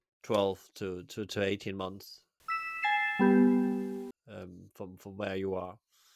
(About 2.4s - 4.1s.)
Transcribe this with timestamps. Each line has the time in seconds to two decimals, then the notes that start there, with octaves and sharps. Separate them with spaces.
2.48 E6 B6 E7
2.82 G#5 A6 C7 E7
3.19 G3 B3 G4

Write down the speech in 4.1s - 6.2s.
um, from from where you are,